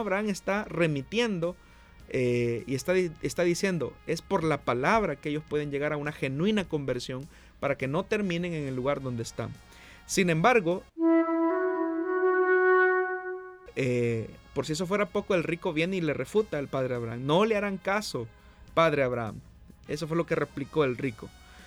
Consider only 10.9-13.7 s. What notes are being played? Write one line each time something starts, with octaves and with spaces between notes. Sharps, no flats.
E4
E4
F#4
E4
F#4
F#4
F#4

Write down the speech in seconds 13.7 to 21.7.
eh, por si eso fuera poco, el rico viene y le refuta al padre Abraham. No le harán caso, padre Abraham. Eso fue lo que replicó el rico.